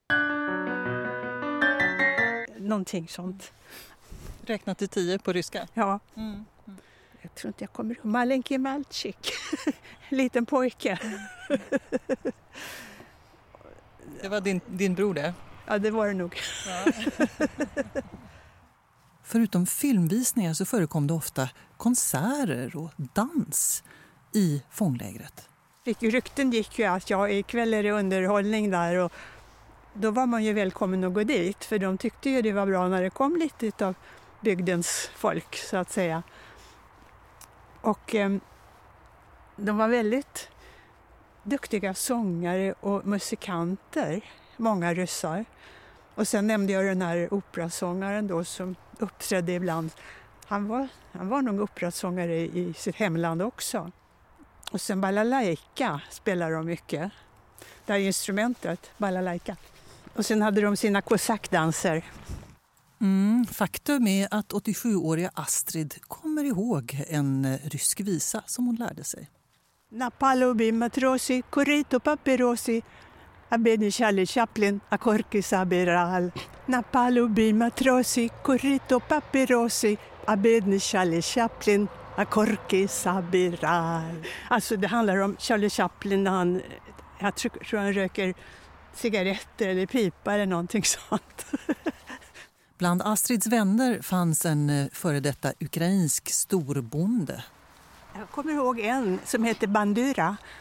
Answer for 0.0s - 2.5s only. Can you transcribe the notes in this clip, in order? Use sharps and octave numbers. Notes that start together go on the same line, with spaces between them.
D4 F#6 G#6
D4
F#3
B3
B2
B3
B3
D4
C#4 G6 A6
F#3 A6 B6
C#4 A#6 C7
A#3 A6 B6